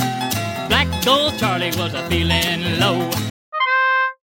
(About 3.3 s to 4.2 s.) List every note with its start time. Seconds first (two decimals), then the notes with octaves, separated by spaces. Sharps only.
3.53 D#5
3.60 C6
3.66 C5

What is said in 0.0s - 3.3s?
Black Gold Charlie was a feeling low.